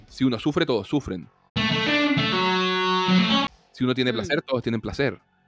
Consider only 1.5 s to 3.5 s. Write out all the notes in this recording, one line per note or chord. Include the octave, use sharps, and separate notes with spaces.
A3
A3
D4
A3
F#3
F#3
A3
C#4